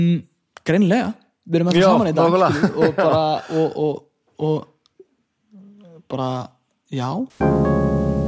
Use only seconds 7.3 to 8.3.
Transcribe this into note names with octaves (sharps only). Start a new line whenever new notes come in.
D2 C#3 F3 G#3 G5
C#5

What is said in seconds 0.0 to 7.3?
greinlega, við erum alltaf saman í dag skilur, og bara og, og, og bara já,